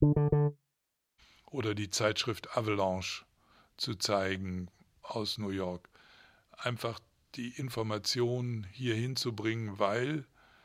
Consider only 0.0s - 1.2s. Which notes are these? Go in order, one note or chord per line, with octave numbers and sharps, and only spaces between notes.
D3
D3
D3